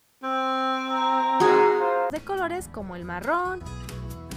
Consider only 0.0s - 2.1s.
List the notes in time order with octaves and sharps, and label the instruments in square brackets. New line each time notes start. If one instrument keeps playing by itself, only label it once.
[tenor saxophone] C4
[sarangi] A#5
[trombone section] G#2 [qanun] F#4 G#4
[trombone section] F4 C5